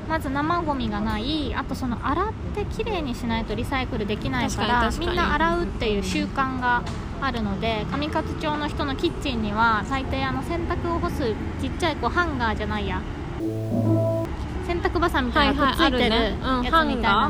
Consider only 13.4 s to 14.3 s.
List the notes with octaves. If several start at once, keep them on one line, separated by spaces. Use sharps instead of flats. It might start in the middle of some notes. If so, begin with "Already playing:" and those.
Already playing: A2
A1
E4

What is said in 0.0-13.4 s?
まず生ゴミがない。あとその洗ってきれいにしないとリサイクルできないからみんな洗うっていう習慣があるので上勝町の人のキッチンには最低あの洗濯を干すちっちゃいこうハンガーじゃないや。